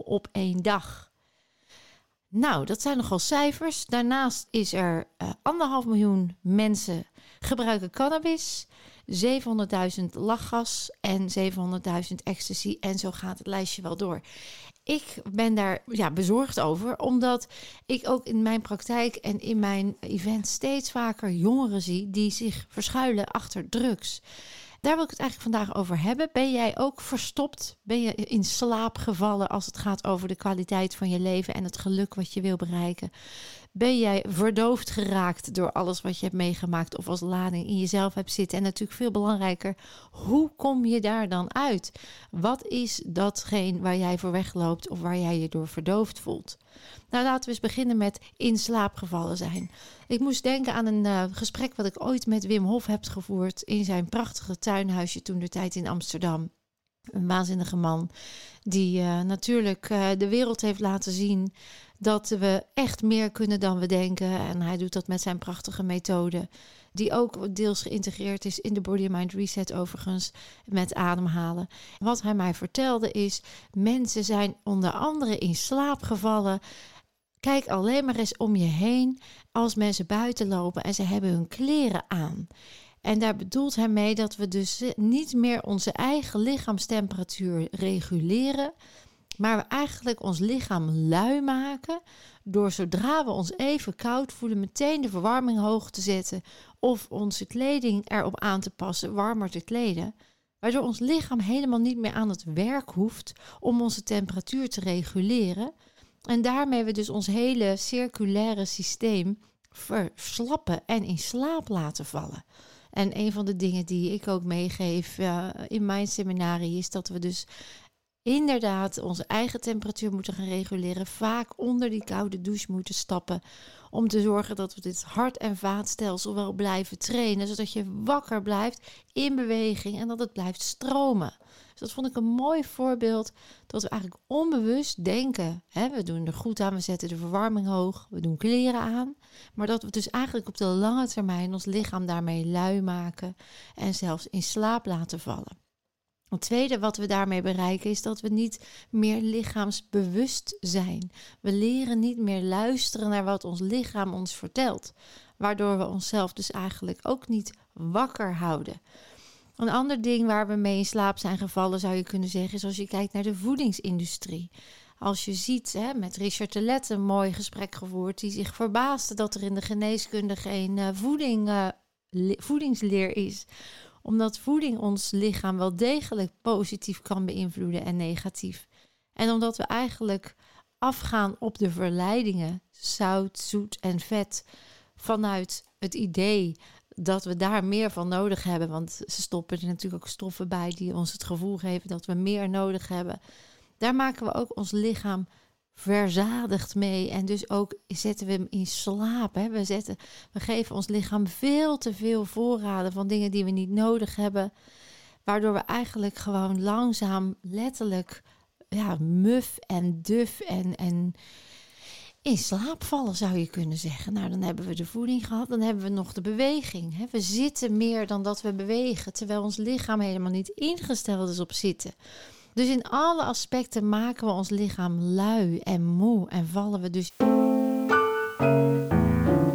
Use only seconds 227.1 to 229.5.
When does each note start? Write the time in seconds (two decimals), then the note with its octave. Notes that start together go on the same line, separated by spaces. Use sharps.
227.20 A3 C4
227.89 A4 D6 F#6
228.40 C#3 A#3 E5 D#7
228.91 E2 A2
229.26 D3 E3 F3 C#4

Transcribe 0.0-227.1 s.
op één dag. Nou, dat zijn nogal cijfers. Daarnaast is er uh, anderhalf miljoen mensen gebruiken cannabis, 700.000 lachgas en 700.000 ecstasy. En zo gaat het lijstje wel door. Ik ben daar ja, bezorgd over, omdat ik ook in mijn praktijk en in mijn event steeds vaker jongeren zie die zich verschuilen achter drugs. Daar wil ik het eigenlijk vandaag over hebben. Ben jij ook verstopt? Ben je in slaap gevallen als het gaat over de kwaliteit van je leven en het geluk wat je wil bereiken? Ben jij verdoofd geraakt door alles wat je hebt meegemaakt of als lading in jezelf hebt zitten? En natuurlijk veel belangrijker, hoe kom je daar dan uit? Wat is datgene waar jij voor wegloopt of waar jij je door verdoofd voelt? Nou, laten we eens beginnen met in slaap gevallen zijn. Ik moest denken aan een uh, gesprek wat ik ooit met Wim Hof heb gevoerd in zijn prachtige tuinhuisje toen de tijd in Amsterdam. Een waanzinnige man die uh, natuurlijk uh, de wereld heeft laten zien dat we echt meer kunnen dan we denken. En hij doet dat met zijn prachtige methode, die ook deels geïntegreerd is in de Body Mind Reset overigens, met ademhalen. Wat hij mij vertelde is, mensen zijn onder andere in slaap gevallen. Kijk alleen maar eens om je heen als mensen buiten lopen en ze hebben hun kleren aan. En daar bedoelt hij mee dat we dus niet meer onze eigen lichaamstemperatuur reguleren, maar we eigenlijk ons lichaam lui maken door zodra we ons even koud voelen meteen de verwarming hoog te zetten of onze kleding erop aan te passen, warmer te kleden. Waardoor ons lichaam helemaal niet meer aan het werk hoeft om onze temperatuur te reguleren. En daarmee we dus ons hele circulaire systeem verslappen en in slaap laten vallen. En een van de dingen die ik ook meegeef uh, in mijn seminarie is dat we dus inderdaad onze eigen temperatuur moeten gaan reguleren. Vaak onder die koude douche moeten stappen. Om te zorgen dat we dit hart- en vaatstelsel wel blijven trainen. Zodat je wakker blijft in beweging en dat het blijft stromen. Dus dat vond ik een mooi voorbeeld. Dat we eigenlijk onbewust denken. Hè, we doen er goed aan, we zetten de verwarming hoog, we doen kleren aan. Maar dat we dus eigenlijk op de lange termijn ons lichaam daarmee lui maken. En zelfs in slaap laten vallen. Het tweede wat we daarmee bereiken is dat we niet meer lichaamsbewust zijn. We leren niet meer luisteren naar wat ons lichaam ons vertelt, waardoor we onszelf dus eigenlijk ook niet wakker houden. Een ander ding waar we mee in slaap zijn gevallen, zou je kunnen zeggen, is als je kijkt naar de voedingsindustrie. Als je ziet, hè, met Richard de Let een mooi gesprek gevoerd, die zich verbaasde dat er in de geneeskunde geen uh, voeding, uh, voedingsleer is omdat voeding ons lichaam wel degelijk positief kan beïnvloeden en negatief. En omdat we eigenlijk afgaan op de verleidingen, zout, zoet en vet, vanuit het idee dat we daar meer van nodig hebben. Want ze stoppen er natuurlijk ook stoffen bij die ons het gevoel geven dat we meer nodig hebben. Daar maken we ook ons lichaam verzadigd mee. En dus ook zetten we hem in slaap. Hè. We, zetten, we geven ons lichaam veel te veel voorraden van dingen die we niet nodig hebben. Waardoor we eigenlijk gewoon langzaam, letterlijk, ja, muf en duf en, en in slaap vallen, zou je kunnen zeggen. Nou, dan hebben we de voeding gehad, dan hebben we nog de beweging. Hè. We zitten meer dan dat we bewegen, terwijl ons lichaam helemaal niet ingesteld is op zitten. Dus in alle aspecten maken we ons lichaam lui en moe en vallen we dus